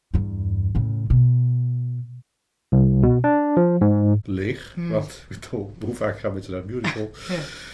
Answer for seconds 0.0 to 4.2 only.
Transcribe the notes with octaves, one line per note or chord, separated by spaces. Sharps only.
E2 G2
A2 C#3
B2
C2
B2
D4
F3
G#2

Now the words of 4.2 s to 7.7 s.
leeg. Hmm. Want hoe vaak gaan mensen naar een musical? Ja.